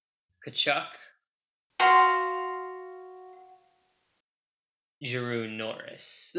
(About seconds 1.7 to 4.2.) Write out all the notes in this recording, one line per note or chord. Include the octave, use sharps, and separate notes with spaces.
F#4 F5 C6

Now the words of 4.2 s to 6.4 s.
Giroux, Norris.